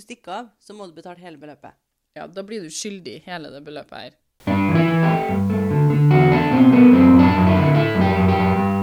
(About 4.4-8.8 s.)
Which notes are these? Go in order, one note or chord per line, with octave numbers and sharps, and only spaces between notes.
G2 D4
E3
E4
E3
G4
A3
G2
A3
D3
D3
E2 F#4
A3 D4
B2 C4
A3 B3
F#2 C4
F#2
D4
F#2
E4
D3
A3 E4
F#2
G4
F#2
G4
F#2
G2